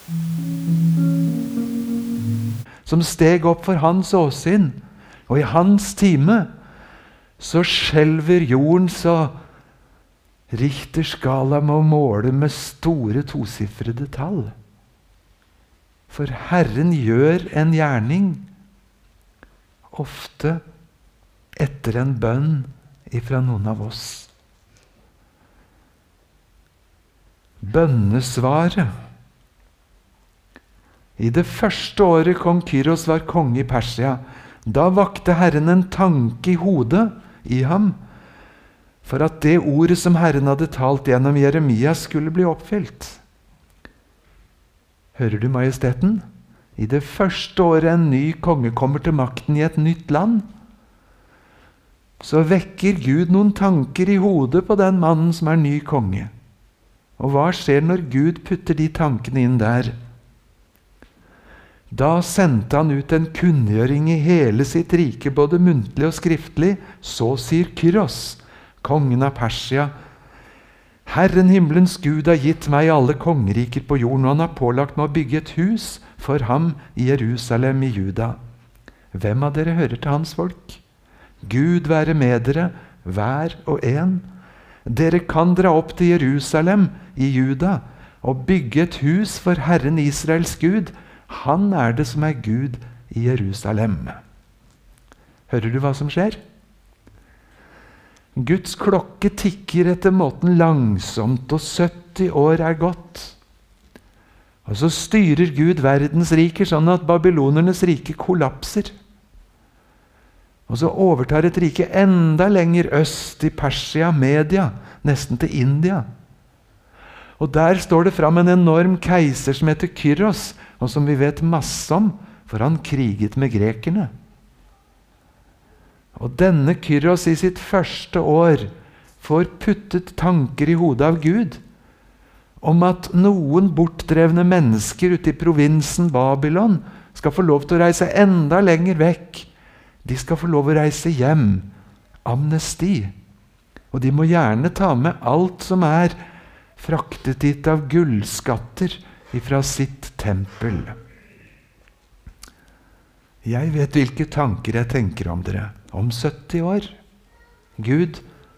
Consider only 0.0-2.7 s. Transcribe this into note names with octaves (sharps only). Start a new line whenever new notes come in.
E3
C#4
E3
C#4
A#3
A#3
A#3
A2
C3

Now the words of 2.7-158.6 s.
som steg opp for hans åsyn. Og i hans time så skjelver jorden så Richterskala må måle med store tosifrede tall. For Herren gjør en gjerning, ofte etter en bønn ifra noen av oss. Bønnesvaret. I det første året kong Kyros var konge i Persia, da vakte Herren en tanke i hodet i ham for at det ordet som Herren hadde talt gjennom Jeremia, skulle bli oppfylt. Hører du, Majesteten? I det første året en ny konge kommer til makten i et nytt land, så vekker Gud noen tanker i hodet på den mannen som er ny konge. Og hva skjer når Gud putter de tankene inn der? Da sendte han ut en kunngjøring i hele sitt rike, både muntlig og skriftlig. Så sier Kyros, kongen av Persia, Herren himmelens Gud har gitt meg alle kongeriker på jorden, og han har pålagt meg å bygge et hus for ham i Jerusalem i Juda. Hvem av dere hører til hans folk? Gud være med dere, hver og en. Dere kan dra opp til Jerusalem i Juda og bygge et hus for Herren Israels Gud. Han er det som er Gud i Jerusalem. Hører du hva som skjer? Guds klokke tikker etter måten langsomt, og 70 år er gått. Og så styrer Gud verdens riker sånn at babylonernes rike kollapser. Og så overtar et rike enda lenger øst, i Persia, Media, nesten til India. Og Der står det fram en enorm keiser som heter Kyros, og som vi vet masse om, for han kriget med grekerne. Og denne Kyros i sitt første år får puttet tanker i hodet av Gud om at noen bortdrevne mennesker ute i provinsen Babylon skal få lov til å reise enda lenger vekk. De skal få lov å reise hjem. Amnesti. Og de må gjerne ta med alt som er fraktet dit av gullskatter ifra sitt tempel. Jeg vet hvilke tanker jeg tenker om dere om 70 år. Gud,